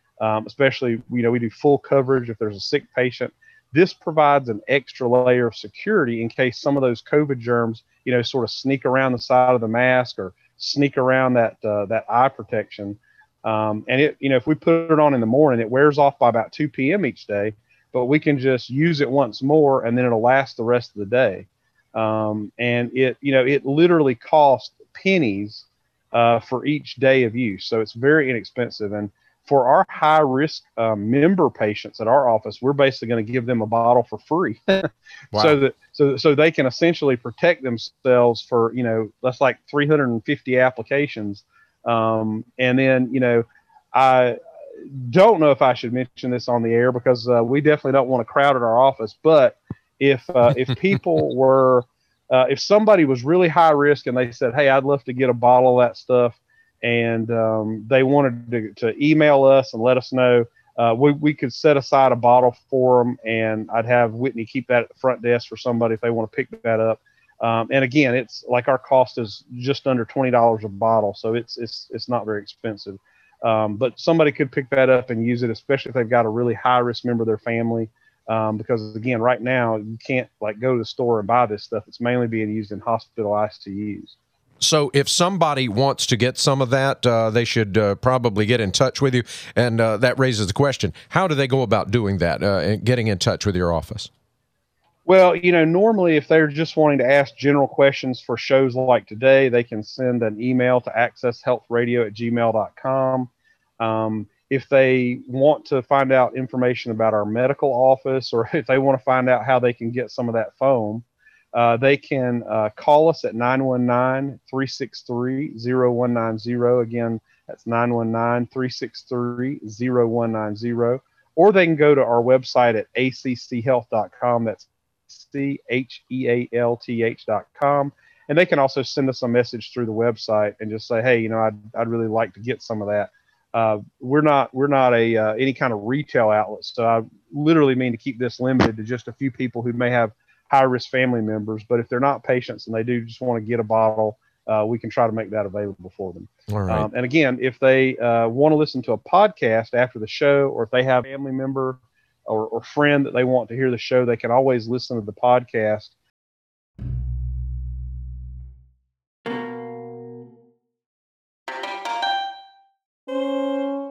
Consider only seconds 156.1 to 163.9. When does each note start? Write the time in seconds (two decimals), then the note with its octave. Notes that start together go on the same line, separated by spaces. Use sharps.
156.79 B1 A#2
159.26 B2 A#3
161.48 C3
161.63 G3
161.85 A#3
162.02 G5
163.08 C#4 C5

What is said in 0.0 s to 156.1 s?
um, especially, you know, we do full coverage if there's a sick patient. This provides an extra layer of security in case some of those COVID germs, you know, sort of sneak around the side of the mask or sneak around that uh, that eye protection Um, and it, you know, if we put it on in the morning, it wears off by about 2 p.m. each day, but we can just use it once more and then it'll last the rest of the day. Um, and it, you know, it literally costs pennies uh, for each day of use. So it's very inexpensive. And for our high risk uh, member patients at our office, we're basically going to give them a bottle for free, wow. so that so so they can essentially protect themselves for you know that's like 350 applications, um, and then you know I don't know if I should mention this on the air because uh, we definitely don't want to crowd at our office, but if uh, if people were uh, if somebody was really high risk and they said, "Hey, I'd love to get a bottle of that stuff," and um, they wanted to, to, email us and let us know, uh, we, we could set aside a bottle for them, and I'd have Whitney keep that at the front desk for somebody if they want to pick that up. Um, and again, it's like our cost is just under twenty dollars a bottle, so it's it's it's not very expensive. Um, but somebody could pick that up and use it, especially if they've got a really high risk member of their family. Um, because again, right now you can't like go to the store and buy this stuff. It's mainly being used in hospital ICUs. So, if somebody wants to get some of that, uh, they should uh, probably get in touch with you. And uh, that raises the question how do they go about doing that, uh, and getting in touch with your office? Well, you know, normally if they're just wanting to ask general questions for shows like today, they can send an email to accesshealthradio at gmail.com. Um, if they want to find out information about our medical office or if they want to find out how they can get some of that foam, uh, they can uh, call us at 919 363 0190. Again, that's 919 363 0190. Or they can go to our website at acchealth.com. That's C H E A L T com. And they can also send us a message through the website and just say, hey, you know, I'd, I'd really like to get some of that. Uh, we're not we're not a uh, any kind of retail outlet, so I literally mean to keep this limited to just a few people who may have high risk family members. But if they're not patients and they do just want to get a bottle, uh, we can try to make that available for them. Right. Um, and again, if they uh, want to listen to a podcast after the show, or if they have a family member or, or, friend that they want to hear the show, they can always listen to the podcast